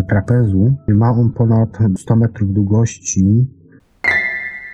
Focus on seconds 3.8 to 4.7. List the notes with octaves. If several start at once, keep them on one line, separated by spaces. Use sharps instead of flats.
A6 B6 C7